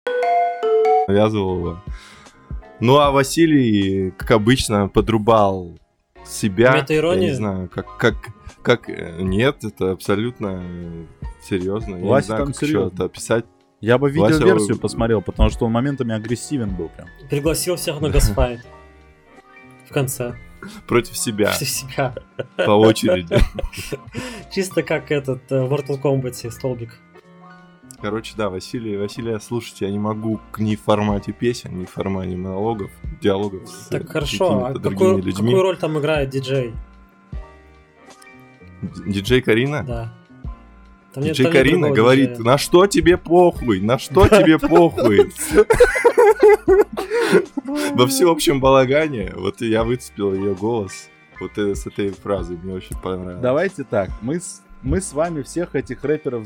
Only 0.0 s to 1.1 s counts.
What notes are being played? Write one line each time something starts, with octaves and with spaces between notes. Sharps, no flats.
B4
F5
A4
F#5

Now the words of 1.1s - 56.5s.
навязывал его. Ну, а Василий, как обычно, подрубал себя. Я Мета-ирония? не знаю, как, как, как... э, Нет, это абсолютно э, серьезно. Я не Вася знаю, там как еще серьезно. это описать. Я бы Вася, видеоверсию вы- посмотрел, потому что он моментами агрессивен был прям. Пригласил всех на гасфайт. В конце. Против себя, Против себя. по очереди. Чисто как этот э, в Mortal Kombat столбик. Короче, да, Василий, Василия слушать я не могу к- ни в формате песен, ни в формате монологов, диалогов с Так хорошо, а какую, людьми. какую роль там играет диджей? Диджей Карина? Да. Там Диджей там нет Карина говорит, диджея. на что тебе похуй, на что тебе похуй. Во всеобщем балагане, вот я выцепил ее голос вот с этой фразы, мне очень понравилось. Давайте так, мы с, мы с вами всех этих рэперов